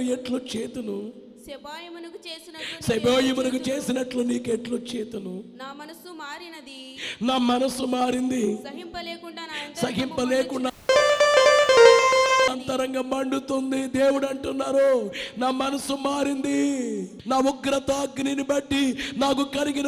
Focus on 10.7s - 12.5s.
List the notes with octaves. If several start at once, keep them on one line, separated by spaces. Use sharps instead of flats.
C5
D5
D5
C5
D5
C5
A#4
C5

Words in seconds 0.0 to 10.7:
ఎట్లు చేతును? శబాయమునకు చేసినట్లు శబోయిమునకు చేసినట్లు నీకు ఎట్లు చేతును? నా మనస్సు మారినది. నా మనసు మారింది. సహింపలేకుండా సహింపలేకుండా.